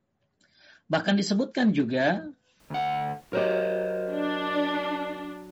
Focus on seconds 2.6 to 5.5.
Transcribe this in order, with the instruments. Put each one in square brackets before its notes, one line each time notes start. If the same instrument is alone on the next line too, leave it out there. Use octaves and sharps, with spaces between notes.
[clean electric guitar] D2 F#5
[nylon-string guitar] F#3 G4 [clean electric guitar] A#4 C5 D#5
[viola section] D4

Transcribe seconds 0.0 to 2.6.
Bahkan disebutkan juga